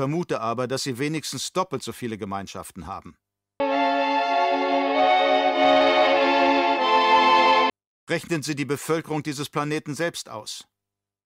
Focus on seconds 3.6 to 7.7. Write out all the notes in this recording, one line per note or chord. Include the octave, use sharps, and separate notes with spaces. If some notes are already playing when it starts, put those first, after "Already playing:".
Already playing: C#4 A4
F5 A5
C#4 F#4 A4
D#5 F#5
C#4 F4 A4 D#5 F#5
F5 A5
A3 C4 F4 A4 A5 C6